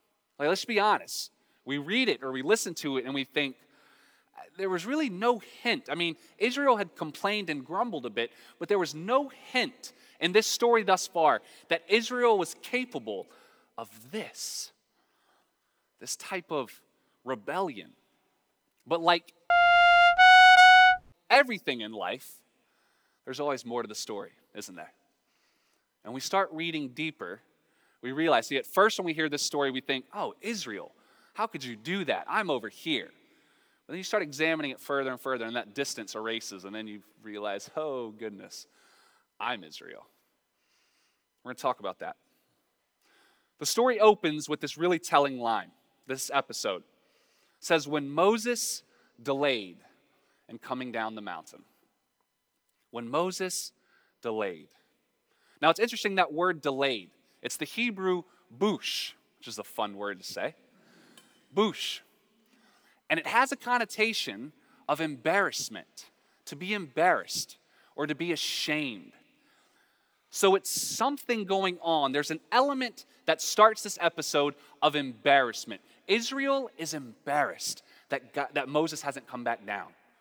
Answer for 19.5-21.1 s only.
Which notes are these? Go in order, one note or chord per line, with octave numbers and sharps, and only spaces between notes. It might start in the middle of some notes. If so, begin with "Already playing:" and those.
Already playing: F5
F#5
F#5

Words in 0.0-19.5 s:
Like, let's be honest. We read it or we listen to it and we think, there was really no hint. I mean, Israel had complained and grumbled a bit, but there was no hint in this story thus far that Israel was capable of this, this type of rebellion. But like